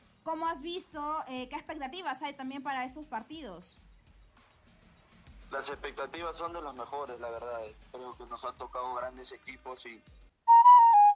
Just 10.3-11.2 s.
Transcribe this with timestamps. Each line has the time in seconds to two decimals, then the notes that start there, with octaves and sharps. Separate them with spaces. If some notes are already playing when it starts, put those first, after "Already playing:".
10.48 A#5
10.64 B5
10.78 A#5
10.93 G#5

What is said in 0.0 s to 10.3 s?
¿Cómo has visto? ¿Qué expectativas hay también para estos partidos? Las expectativas son de las mejores, la verdad. Creo que nos han tocado grandes equipos y,